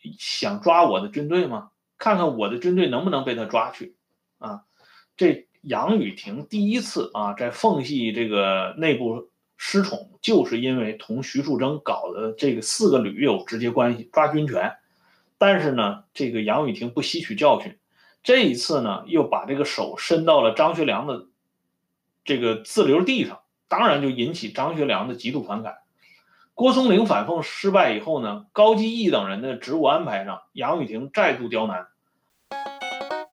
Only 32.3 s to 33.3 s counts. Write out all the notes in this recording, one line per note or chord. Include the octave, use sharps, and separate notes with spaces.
C#4 G#5
C#4
C4 F#5
C4
C#4
D#4 F#4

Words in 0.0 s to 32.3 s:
想抓我的军队吗？看看我的军队能不能被他抓去啊！”这杨雨婷第一次啊，在奉系这个内部失宠，就是因为同徐树铮搞的这个四个旅有直接关系，抓军权。但是呢，这个杨雨婷不吸取教训，这一次呢，又把这个手伸到了张学良的这个自留地上。当然就引起张学良的极度反感。郭松龄反奉失败以后呢，高基义等人的职务安排上，杨雨婷再度刁难。